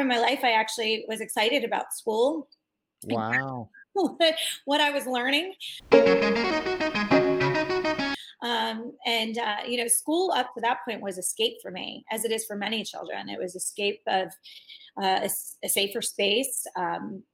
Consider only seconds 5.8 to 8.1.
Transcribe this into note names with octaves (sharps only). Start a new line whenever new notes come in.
A#3 C#4 A#4 C#5
F#3
G#3
A#3
F#4
D#4
F#4
D#4
G#3
D#3 C#4 F#4 D#5
C#3
D#4
F#4
D#4
C#4